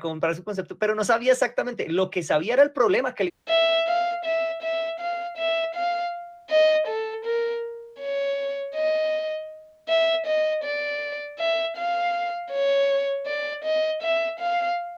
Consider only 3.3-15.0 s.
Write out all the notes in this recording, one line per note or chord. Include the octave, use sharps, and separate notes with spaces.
E5
F5
E5
E5
F5
E5
F5
D#5
A4
A#4
C#5
D#5
E5
D#5
D5
E5
F5
C#5
D5
D#5
E5
F5